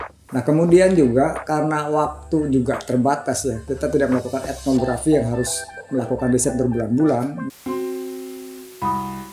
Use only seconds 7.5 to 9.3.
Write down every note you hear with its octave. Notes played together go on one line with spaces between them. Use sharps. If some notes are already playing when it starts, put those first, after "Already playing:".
C4 F#4 C6
C2 B5 D#6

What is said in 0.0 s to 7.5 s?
Nah kemudian juga karena waktu juga terbatas ya, kita tidak melakukan etnografi yang harus melakukan riset berbulan-bulan.